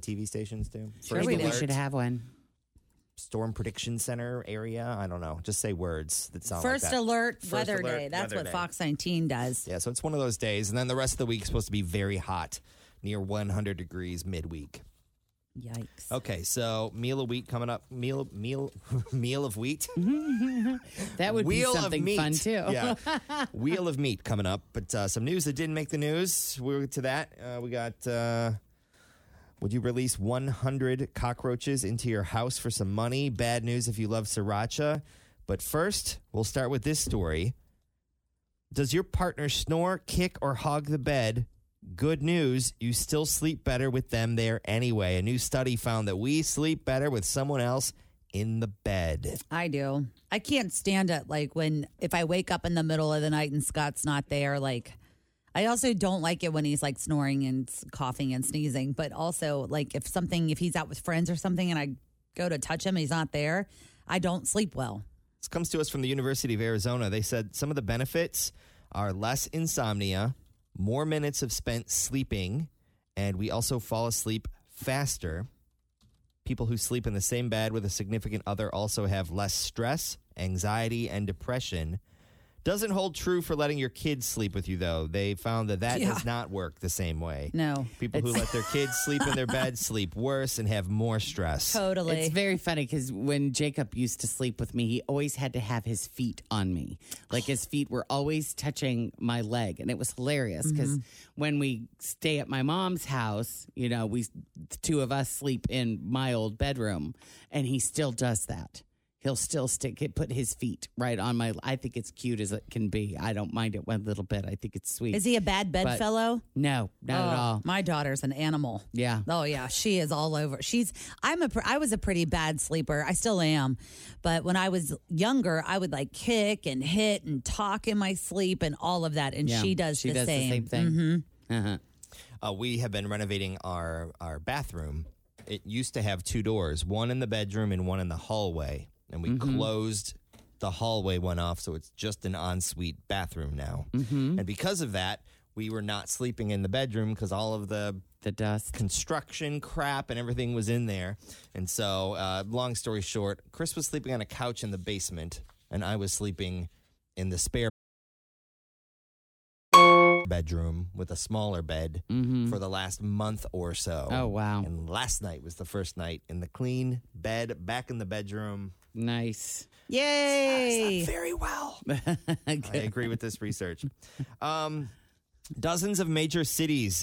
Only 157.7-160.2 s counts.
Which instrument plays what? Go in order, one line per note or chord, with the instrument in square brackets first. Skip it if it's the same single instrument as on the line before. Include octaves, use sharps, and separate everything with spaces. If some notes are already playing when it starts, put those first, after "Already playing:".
[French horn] F3 [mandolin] C#6